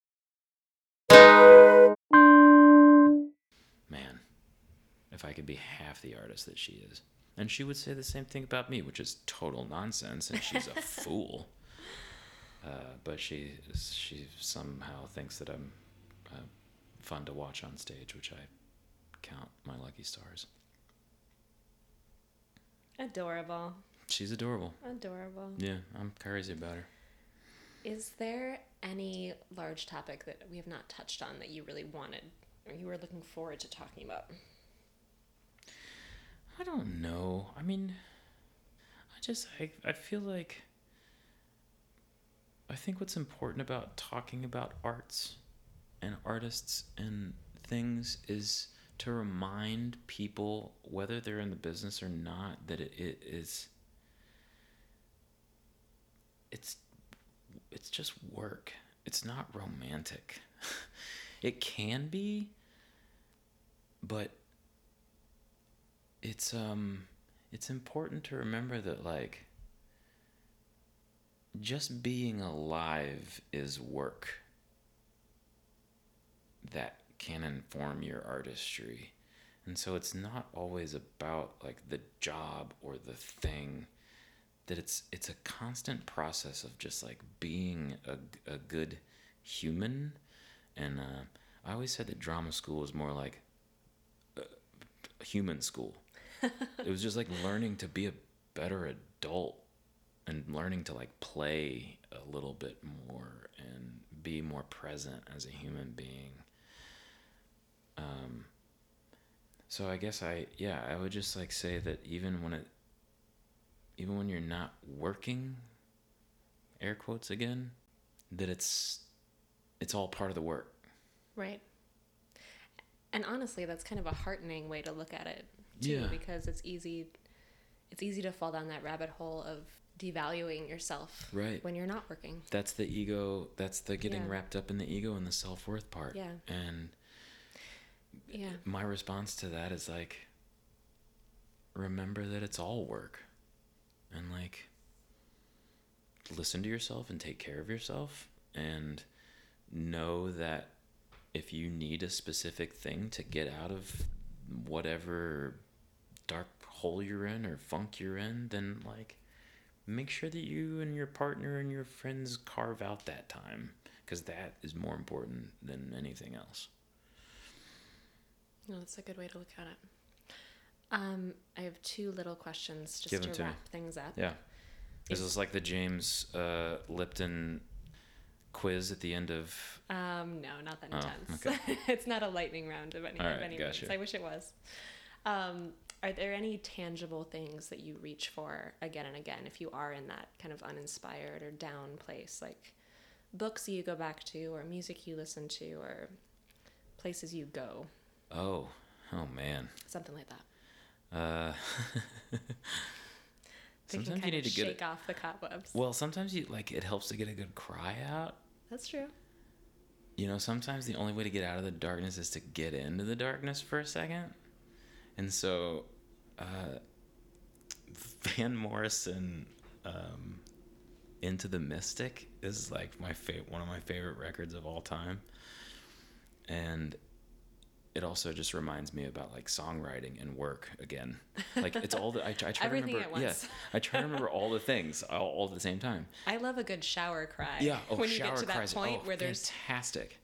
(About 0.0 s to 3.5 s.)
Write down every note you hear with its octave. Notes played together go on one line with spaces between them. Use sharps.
G#3 D#4 B4
D4 C6 G6